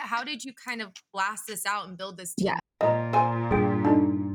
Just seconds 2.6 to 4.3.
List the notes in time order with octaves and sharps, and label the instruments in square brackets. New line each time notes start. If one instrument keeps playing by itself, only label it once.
[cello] A#2 [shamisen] F3 [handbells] D#5 A#5
[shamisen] C5 G#5 [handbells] C6
[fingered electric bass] G2 [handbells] G#4 G5
[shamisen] A3 [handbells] D4 D#4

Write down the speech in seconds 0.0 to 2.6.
How did you kind of blast this out and build this team Yeah.